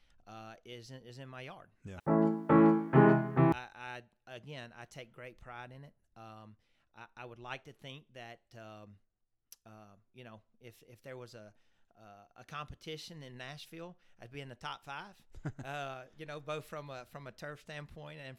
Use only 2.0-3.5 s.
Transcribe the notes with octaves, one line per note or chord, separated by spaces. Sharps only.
E3 A3 C#4 E4
E3 A3 C#4 E4
C3 E3 G#3
C3 E3